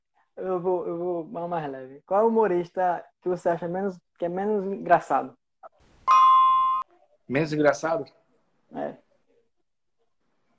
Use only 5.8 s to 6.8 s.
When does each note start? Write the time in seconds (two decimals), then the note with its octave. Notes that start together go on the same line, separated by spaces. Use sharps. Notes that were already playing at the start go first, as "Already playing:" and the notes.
6.08 C6 D#6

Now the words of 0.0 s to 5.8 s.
Eu vou, eu vou mais leve. Qual é o humorista que você acha menos, que é menos engraçado?